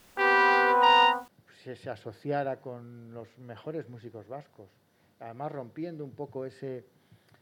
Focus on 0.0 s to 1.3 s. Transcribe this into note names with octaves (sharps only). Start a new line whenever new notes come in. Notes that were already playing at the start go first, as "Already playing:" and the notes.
B3 C4 G4 B4
A#5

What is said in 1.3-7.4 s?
se asociara con los mejores músicos vascos, además rompiendo un poco ese